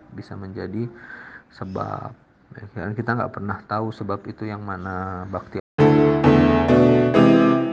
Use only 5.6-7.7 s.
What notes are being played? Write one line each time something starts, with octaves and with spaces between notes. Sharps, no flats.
D2 D3 A3 E4 A4
E2 D3 A3
B2 A3 D4
C3 E3 G#3